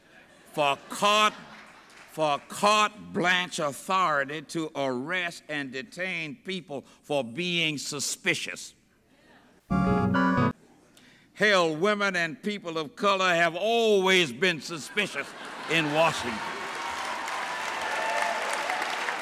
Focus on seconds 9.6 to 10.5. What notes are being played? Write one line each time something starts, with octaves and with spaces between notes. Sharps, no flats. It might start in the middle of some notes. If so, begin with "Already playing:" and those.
D2 C#3 F#3 C#4 F5 D6
B1 G#2 C3 G#4
G2 B2 G3
C4 B4 C#5 D5 B5 F6 F#6
G#2 C3 E3 A3 B3 D#6